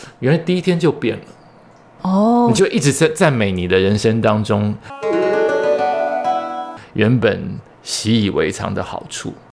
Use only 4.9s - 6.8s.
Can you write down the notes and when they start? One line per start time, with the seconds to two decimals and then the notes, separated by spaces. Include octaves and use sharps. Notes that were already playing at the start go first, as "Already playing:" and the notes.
Already playing: C#4
5.02 G#3 A4
5.11 F#3 E4
5.18 G#3 F#4
5.33 D4 A4
5.48 D4 C#5
5.63 B3 D5
5.78 D4 F#5
5.93 E5
6.08 F#5
6.24 E4 F#5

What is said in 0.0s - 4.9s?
原来第一天就变了。哦，你就一直在赞美你的人生当中